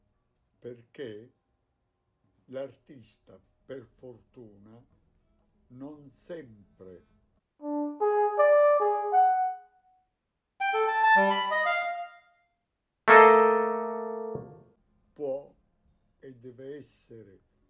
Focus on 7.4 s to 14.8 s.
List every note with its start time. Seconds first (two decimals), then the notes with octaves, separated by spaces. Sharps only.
7.62 D4
8.01 G#4
8.38 D5
8.80 G#4
9.12 F#5
10.61 G5
10.74 A4
10.88 A5
11.03 A5
11.16 G3
11.30 B5
11.51 D#5
11.66 F5
13.08 A3 A#3 A4 D#5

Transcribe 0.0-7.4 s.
perché l'artista, per fortuna, non sempre